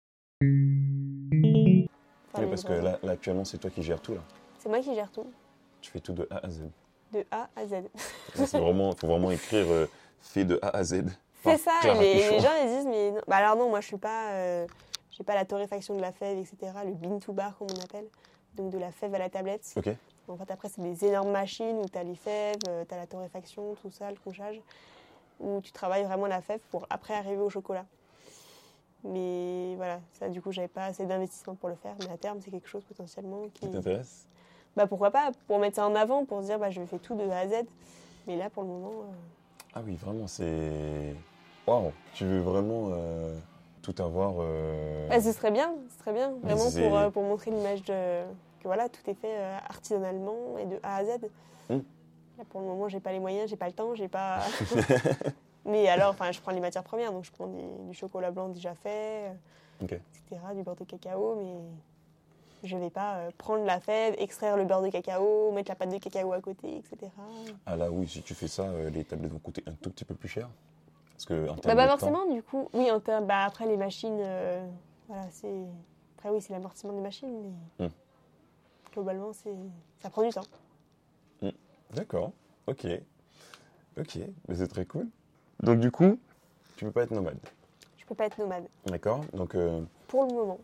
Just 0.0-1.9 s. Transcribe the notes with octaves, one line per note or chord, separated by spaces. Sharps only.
C#3
D#3
A3
A3
F#3